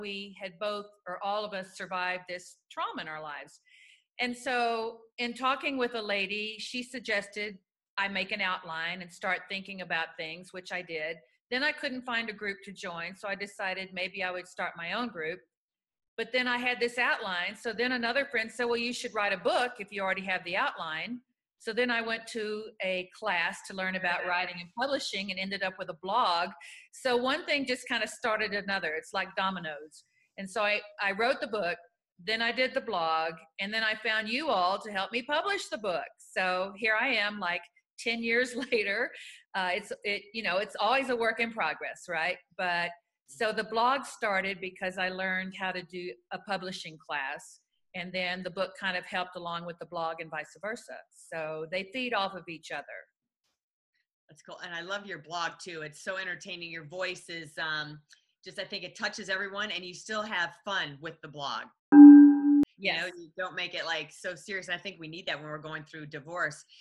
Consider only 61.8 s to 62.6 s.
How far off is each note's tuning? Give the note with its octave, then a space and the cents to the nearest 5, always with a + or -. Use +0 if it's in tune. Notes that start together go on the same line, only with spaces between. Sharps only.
D4 -30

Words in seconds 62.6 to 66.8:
Yes. you know you don't make it like so serious. I think we need that when we're going through divorce.